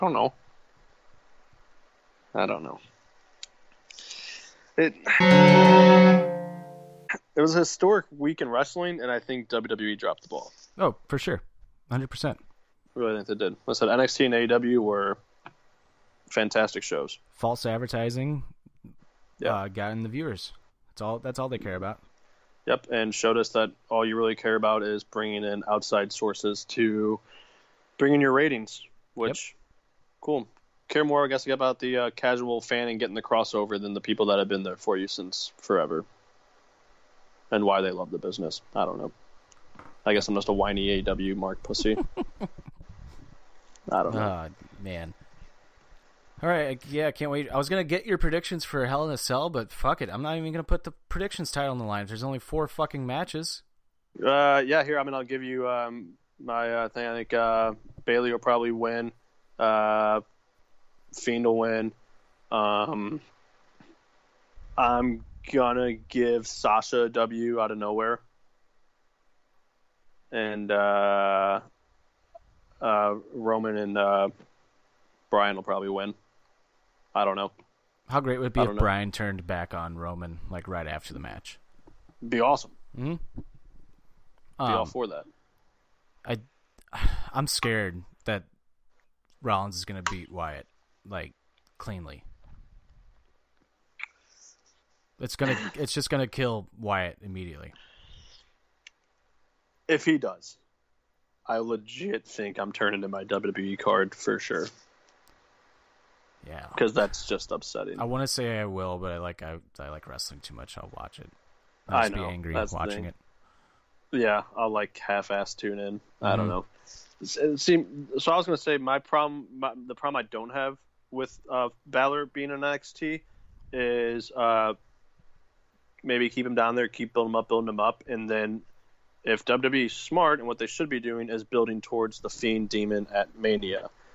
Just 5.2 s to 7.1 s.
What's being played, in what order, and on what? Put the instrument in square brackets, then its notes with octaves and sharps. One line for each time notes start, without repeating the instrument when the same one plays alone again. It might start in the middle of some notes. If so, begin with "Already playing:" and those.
Already playing: [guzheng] F3 [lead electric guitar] F#3
[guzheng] D3
D#3
F3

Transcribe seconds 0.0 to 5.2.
don't know. I don't know. It